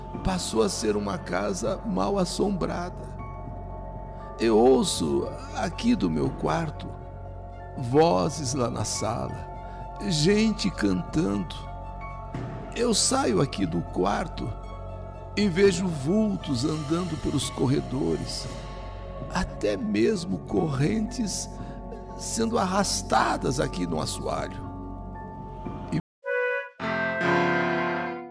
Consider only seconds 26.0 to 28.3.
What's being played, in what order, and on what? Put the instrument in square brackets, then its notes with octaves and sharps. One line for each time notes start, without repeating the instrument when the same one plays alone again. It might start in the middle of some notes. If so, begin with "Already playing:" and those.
[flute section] B4 C#5
[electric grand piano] F2 C3 A3 [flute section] C5 E5
[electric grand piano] G2 C#3 F3 [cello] B3 F4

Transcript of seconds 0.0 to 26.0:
passou a ser uma casa mal assombrada. Eu ouço aqui do meu quarto vozes lá na sala, gente cantando. Eu saio aqui do quarto e vejo vultos andando pelos corredores, até mesmo correntes sendo arrastadas aqui no assoalho. E